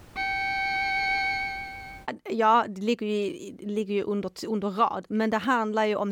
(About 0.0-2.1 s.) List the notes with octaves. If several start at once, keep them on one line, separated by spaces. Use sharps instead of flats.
G5 C#7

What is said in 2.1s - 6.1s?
ja det ligger ju, det ligger ju under, under rad, men det handlar ju om